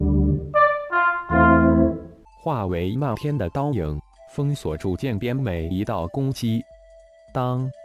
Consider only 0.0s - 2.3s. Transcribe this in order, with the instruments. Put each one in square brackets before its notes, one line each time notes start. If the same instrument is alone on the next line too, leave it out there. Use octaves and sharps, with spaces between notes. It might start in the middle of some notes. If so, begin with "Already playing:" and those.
Already playing: [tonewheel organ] D2 D3 G3
[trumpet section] D5
F4
[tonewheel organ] E2 E3 A3 C4 E4 [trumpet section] F4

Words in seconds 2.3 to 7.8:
化为漫天的刀影，封锁住剑边每一道攻击。当